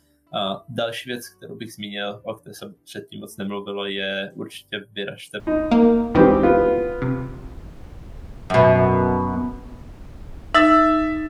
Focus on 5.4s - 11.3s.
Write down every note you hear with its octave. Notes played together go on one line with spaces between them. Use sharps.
D#4
A#3
C#2 D#3 E3 C4 G4
B3 F4
C3
F#2 B2
D#4 E5 E6 A6